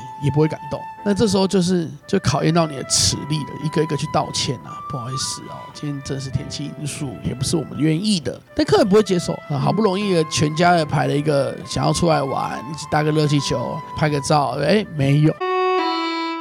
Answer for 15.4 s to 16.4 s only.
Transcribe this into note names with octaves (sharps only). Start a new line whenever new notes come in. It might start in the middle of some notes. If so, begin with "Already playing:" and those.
Already playing: F#4
E4